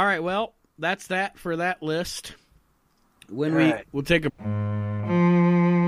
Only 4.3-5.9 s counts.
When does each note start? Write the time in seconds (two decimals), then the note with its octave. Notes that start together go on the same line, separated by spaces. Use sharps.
4.40 G#2
5.05 F3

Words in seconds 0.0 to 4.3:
right, well that's that for that list. When we Right. we'll take a